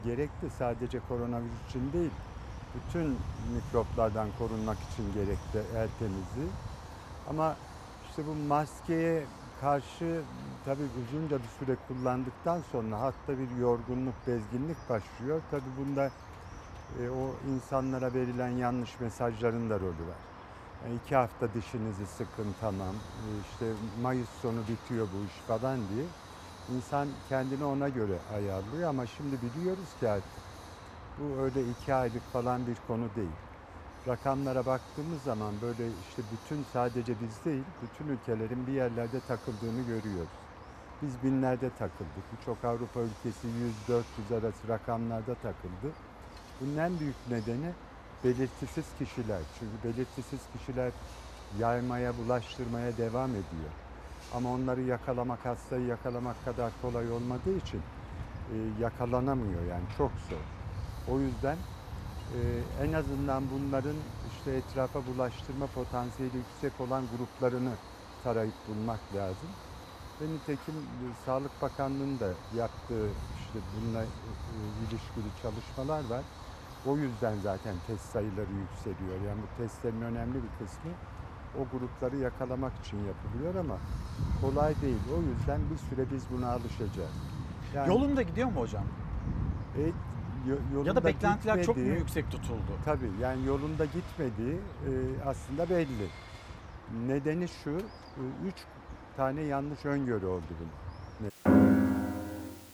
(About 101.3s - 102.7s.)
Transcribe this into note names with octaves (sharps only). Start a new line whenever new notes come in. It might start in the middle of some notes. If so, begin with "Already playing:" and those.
F2 G#2 E3 G3 G#3 C#4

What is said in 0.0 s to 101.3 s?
gerekli. Sadece koronavirüs için değil. Bütün mikroplardan korunmak için gerekli el temizliği. Ama işte bu maskeye karşı tabii uzunca bir süre kullandıktan sonra hatta bir yorgunluk, bezginlik başlıyor. Tabii bunda e, o insanlara verilen yanlış mesajların da rolü var. Yani iki hafta dişinizi sıkın tamam, e, işte Mayıs sonu bitiyor bu iş falan diye. İnsan kendini ona göre ayarlıyor ama şimdi biliyoruz ki artık bu öyle iki aylık falan bir konu değil. Rakamlara baktığımız zaman böyle işte bütün sadece biz değil, bütün ülkelerin bir yerlerde takıldığını görüyoruz. Biz binlerde takıldık. Birçok Avrupa ülkesi 100-400 arası rakamlarda takıldı. Bunun en büyük nedeni belirtisiz kişiler. Çünkü belirtisiz kişiler yaymaya, bulaştırmaya devam ediyor. Ama onları yakalamak, hastayı yakalamak kadar kolay olmadığı için e, yakalanamıyor yani çok zor. O yüzden e, en azından bunların işte etrafa bulaştırma potansiyeli yüksek olan gruplarını tarayıp bulmak lazım. Ve nitekim e, Sağlık Bakanlığı'nın da yaptığı işte bununla e, ilişkili çalışmalar var. O yüzden zaten test sayıları yükseliyor. Yani bu testlerin önemli bir kısmı o grupları yakalamak için yapılıyor ama kolay değil. O yüzden bir süre biz buna alışacağız. Yani, Yolunda gidiyor mu hocam? e, yo- yolunda Ya da beklentiler çok mu gitmediği- yüksek tutuldu? Tabii yani yolunda gitmediği e, aslında belli. Nedeni şu, e, üç tane yanlış öngörü oldu bunun